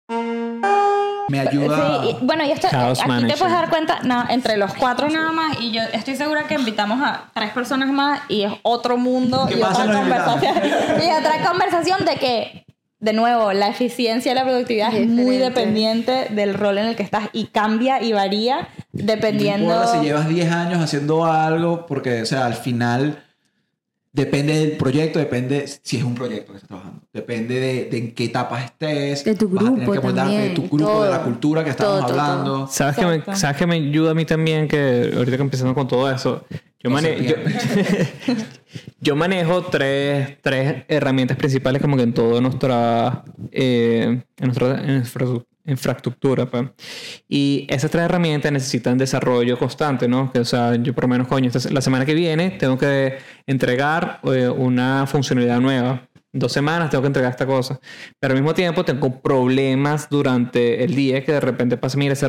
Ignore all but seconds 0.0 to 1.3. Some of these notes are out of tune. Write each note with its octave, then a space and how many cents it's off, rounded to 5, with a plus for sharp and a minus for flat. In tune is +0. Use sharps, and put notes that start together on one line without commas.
A#3 -5
G#4 -40